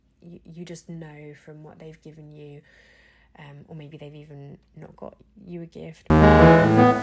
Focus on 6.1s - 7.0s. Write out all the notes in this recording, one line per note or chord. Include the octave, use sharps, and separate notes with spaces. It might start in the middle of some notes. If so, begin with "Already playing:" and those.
Already playing: D#2
G#3
E3
A2
B3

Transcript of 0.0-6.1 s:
you, you just know from what they've given you um, or maybe they've even not got you a gift.